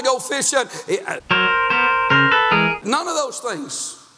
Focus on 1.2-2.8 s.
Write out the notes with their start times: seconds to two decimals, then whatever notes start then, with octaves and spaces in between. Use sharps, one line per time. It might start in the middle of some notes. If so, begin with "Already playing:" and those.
1.31 F#3 A#4 C5
1.70 B3 A#4 C5
2.10 C#3 A#4 C5
2.31 A4 B4
2.51 E3 G#3 G#4 A#4